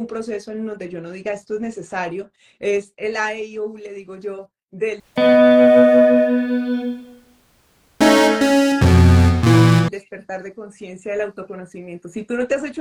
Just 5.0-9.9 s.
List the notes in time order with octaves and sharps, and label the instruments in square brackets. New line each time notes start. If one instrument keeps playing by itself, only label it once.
[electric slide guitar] B3 [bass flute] D#5
[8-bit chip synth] A3 C#4 D#4
C#4
F2 B2
A#2 E3